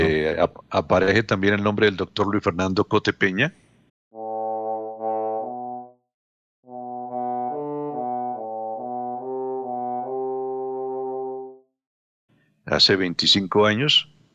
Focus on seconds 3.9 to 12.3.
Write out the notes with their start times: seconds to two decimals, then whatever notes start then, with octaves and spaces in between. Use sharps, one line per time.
4.14 A2
4.98 A2
5.41 B2
6.66 B2
7.08 B2
7.50 D3
7.92 B2
8.34 A2
8.76 B2
9.18 C3
9.61 B2
10.03 C3